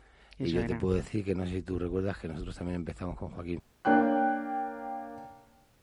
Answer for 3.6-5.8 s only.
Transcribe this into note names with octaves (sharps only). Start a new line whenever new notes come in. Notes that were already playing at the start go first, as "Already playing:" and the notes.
A#3 D4 C#5 G5 F#6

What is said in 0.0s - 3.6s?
Y yo era. te puedo decir que no sé si tú recuerdas que nosotros también empezamos con Joaquín